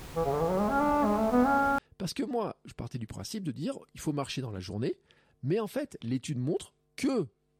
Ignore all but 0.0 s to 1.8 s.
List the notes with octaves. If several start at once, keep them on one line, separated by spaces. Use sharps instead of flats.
E3
C#3
D3
E3
F#3
G#3
C#4
D4
G#3
A3
B3
C#4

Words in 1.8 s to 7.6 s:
Parce que moi, je partais du principe de dire, il faut marcher dans la journée, mais en fait, l'étude montre que